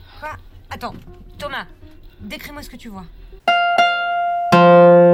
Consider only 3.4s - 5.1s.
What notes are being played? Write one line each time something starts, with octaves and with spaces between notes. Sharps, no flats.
F5
F5
F3